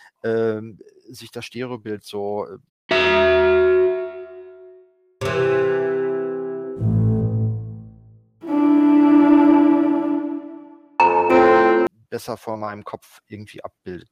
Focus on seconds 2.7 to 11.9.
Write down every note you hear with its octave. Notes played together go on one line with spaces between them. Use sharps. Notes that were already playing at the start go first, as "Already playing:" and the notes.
F#4 E5
C3 E3
A1
D4 E4
F2 A#5
A2 C4 F4 D7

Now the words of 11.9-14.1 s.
besser vor meinem Kopf irgendwie abbildet.